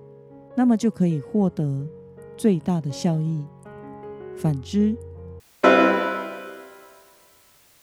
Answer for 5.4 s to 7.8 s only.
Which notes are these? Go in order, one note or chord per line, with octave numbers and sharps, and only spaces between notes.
G3 C4 E4 B4 E5 F5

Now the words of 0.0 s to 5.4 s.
那么就可以获得最大的效益。反之，